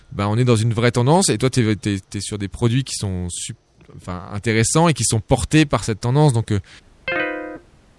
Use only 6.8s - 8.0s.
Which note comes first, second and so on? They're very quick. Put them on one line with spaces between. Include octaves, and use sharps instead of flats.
C5 F4 D#4 B4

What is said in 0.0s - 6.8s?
bah, on est dans une vraie tendance et toi tu es, sur des produits qui sont sup- enfin intéressants et qui sont portés par cette tendance donc euh,